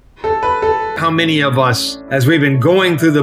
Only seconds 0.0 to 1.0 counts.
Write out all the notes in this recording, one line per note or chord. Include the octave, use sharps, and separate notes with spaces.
A4
B4
A4